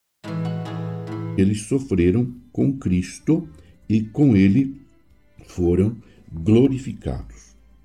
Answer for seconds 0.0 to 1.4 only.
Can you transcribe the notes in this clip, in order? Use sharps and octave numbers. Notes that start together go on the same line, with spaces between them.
A2 E3 G#3
F#4
A2 E3 G#4
A2 E3